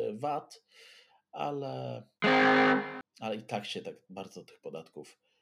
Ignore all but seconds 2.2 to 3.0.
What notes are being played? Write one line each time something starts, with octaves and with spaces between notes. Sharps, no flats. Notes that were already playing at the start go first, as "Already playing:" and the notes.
G#3 C4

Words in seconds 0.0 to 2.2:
VAT, ale,